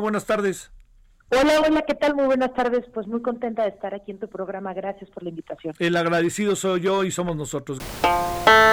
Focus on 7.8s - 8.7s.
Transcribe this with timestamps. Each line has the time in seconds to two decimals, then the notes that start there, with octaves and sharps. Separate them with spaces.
8.04 F3
8.47 A3